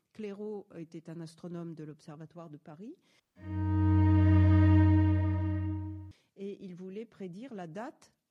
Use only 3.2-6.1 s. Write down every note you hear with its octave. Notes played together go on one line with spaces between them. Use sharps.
F#2 D#4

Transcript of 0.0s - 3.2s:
Clairaut était un astronome de l'Observatoire de Paris